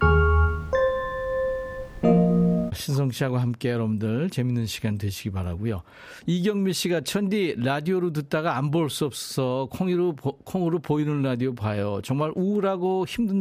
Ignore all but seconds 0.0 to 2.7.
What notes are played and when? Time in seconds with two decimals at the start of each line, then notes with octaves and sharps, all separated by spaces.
0.01 D#2 G#4 C#6 F6
0.73 C5 A6
2.03 F3 A#3 F4 D#5